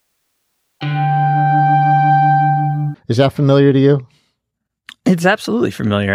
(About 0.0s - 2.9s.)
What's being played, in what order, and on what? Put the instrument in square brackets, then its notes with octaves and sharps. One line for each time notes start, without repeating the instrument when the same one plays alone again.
[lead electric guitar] D3 [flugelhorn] G5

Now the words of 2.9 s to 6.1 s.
Is that familiar to you? It's absolutely familiar.